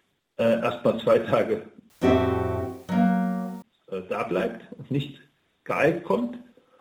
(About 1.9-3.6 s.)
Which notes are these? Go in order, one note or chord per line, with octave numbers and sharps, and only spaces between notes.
F2 A2 C4 F#4 G4 E5
F#3 A#3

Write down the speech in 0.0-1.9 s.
äh, erst mal zwei Tage